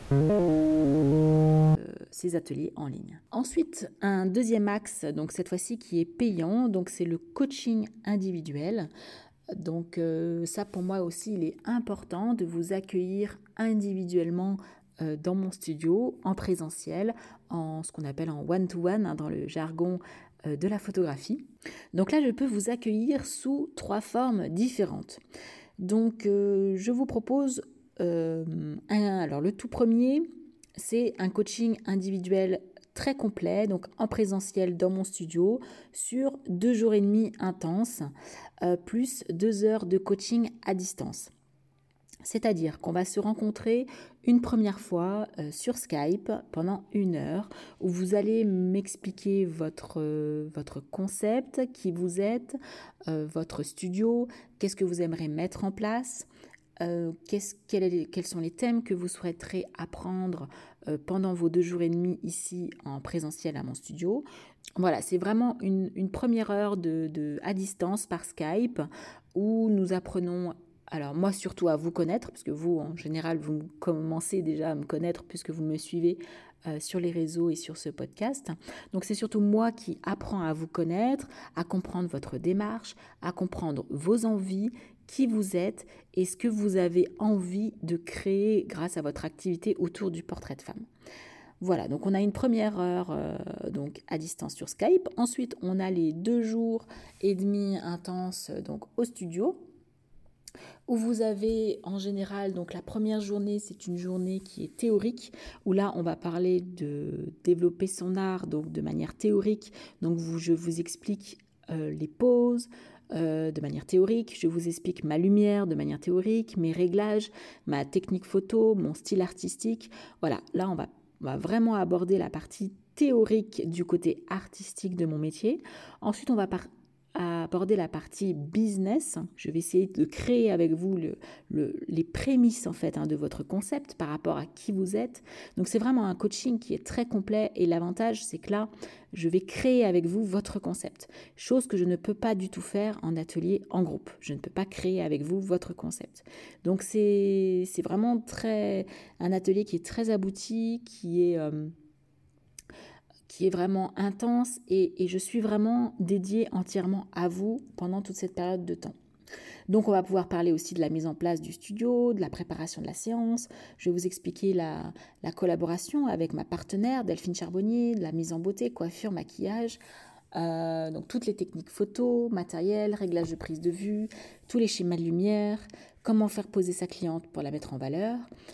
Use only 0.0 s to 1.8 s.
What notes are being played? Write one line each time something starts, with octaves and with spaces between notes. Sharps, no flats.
C#3
D#3
G#3
F3
D#3
C#3
D#3
C#3
D#3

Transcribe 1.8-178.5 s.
ces ateliers en ligne. Ensuite, un deuxième axe, donc cette fois-ci qui est payant, donc c'est le coaching individuel. Donc ça pour moi aussi il est important de vous accueillir individuellement dans mon studio en présentiel, en ce qu'on appelle en one-to-one hein, dans le jargon de la photographie. Donc là, je peux vous accueillir sous trois formes différentes. Donc, euh, je vous propose euh, un, alors le tout premier, c'est un coaching individuel très complet, donc en présentiel dans mon studio, sur deux jours et demi intenses, plus deux heures de coaching à distance. C'est-à-dire qu'on va se rencontrer une première fois euh, sur Skype pendant une heure où vous allez m'expliquer votre, euh, concept, qui vous êtes, euh, votre studio, qu'est-ce que vous aimeriez mettre en place, quels sont les thèmes que vous souhaiterez apprendre pendant vos deux jours et demi ici en présentiel à mon studio. Voilà, c'est vraiment une, première heure de, à distance par Skype où nous apprenons alors moi surtout à vous connaître, puisque vous en général vous commencez déjà à me connaître puisque vous me suivez euh, sur les réseaux et sur ce podcast. Donc c'est surtout moi qui apprends à vous connaître, à comprendre votre démarche, à comprendre vos envies, qui vous êtes et ce que vous avez envie de créer grâce à votre activité autour du portrait de femme. Voilà, donc on a une première heure euh, donc à distance sur Skype. Ensuite, on a les deux jours et demi intenses donc au studio où vous avez en général, donc la première journée, c'est une journée qui est théorique, où là, on va parler de développer son art, donc de manière théorique. Donc, je vous explique euh, les poses euh, de manière théorique, je vous explique ma lumière de manière théorique, mes réglages, ma technique photo, mon style artistique. Voilà, là, on va, on va vraiment aborder la partie théorique du côté artistique de mon métier. Ensuite, on va par à aborder la partie business. Je vais essayer de créer avec vous le, les prémices en fait hein, de votre concept par rapport à qui vous êtes. Donc c'est vraiment un coaching qui est très complet et l'avantage c'est que là je vais créer avec vous votre concept. Chose que je ne peux pas du tout faire en atelier en groupe. Je ne peux pas créer avec vous votre concept. Donc c'est c'est vraiment très un atelier qui est très abouti, qui est euh, qui est vraiment intense et, je suis vraiment dédiée entièrement à vous pendant toute cette période de temps. Donc on va pouvoir parler aussi de la mise en place du studio, de la préparation de la séance. Je vais vous expliquer la, collaboration avec ma partenaire Delphine Charbonnier, de la mise en beauté, coiffure, maquillage. Euh, donc toutes les techniques photo, matériel, réglage de prise de vue, tous les schémas de lumière, comment faire poser sa cliente pour la mettre en valeur,